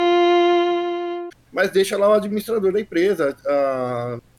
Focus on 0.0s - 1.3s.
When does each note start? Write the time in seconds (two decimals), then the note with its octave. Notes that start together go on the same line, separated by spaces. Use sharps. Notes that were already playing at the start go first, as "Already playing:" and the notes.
Already playing: F4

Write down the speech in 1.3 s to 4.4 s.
mas deixa lá o administrador da empresa, a,